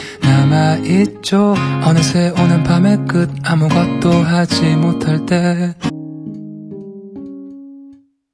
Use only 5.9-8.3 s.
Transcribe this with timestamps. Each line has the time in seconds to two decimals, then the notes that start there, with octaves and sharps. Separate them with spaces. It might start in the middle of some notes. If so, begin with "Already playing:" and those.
Already playing: D#3 C#4
6.26 G#3
6.71 G3
7.16 C#4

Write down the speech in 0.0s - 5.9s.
남아있죠 어느새 오는 밤의 끝 아무것도 하지 못할 때